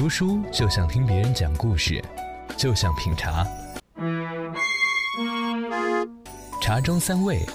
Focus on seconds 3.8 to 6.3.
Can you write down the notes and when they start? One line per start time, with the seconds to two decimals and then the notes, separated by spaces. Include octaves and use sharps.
3.99 E3
4.56 C#6 C7
5.18 A#3
5.69 F4 G#4